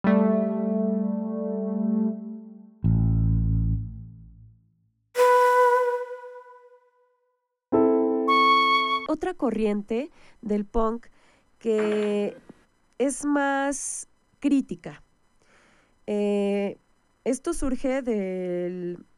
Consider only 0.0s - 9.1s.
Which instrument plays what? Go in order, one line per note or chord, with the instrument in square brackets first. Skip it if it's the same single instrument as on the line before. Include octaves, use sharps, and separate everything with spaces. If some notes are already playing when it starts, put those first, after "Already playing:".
[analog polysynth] G3 A3
[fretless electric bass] A1
[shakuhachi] B4
[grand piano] C4 E4 A4
[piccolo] C#6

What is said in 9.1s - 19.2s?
otra corriente del punk que es más crítica. Eh, esto surge del-